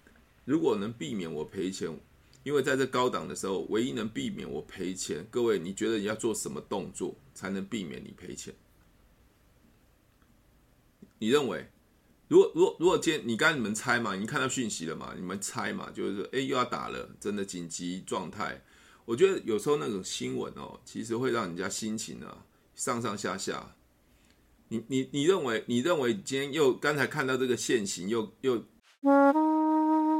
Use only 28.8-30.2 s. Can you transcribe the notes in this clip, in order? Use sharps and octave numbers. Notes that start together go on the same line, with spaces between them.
C#4
D#4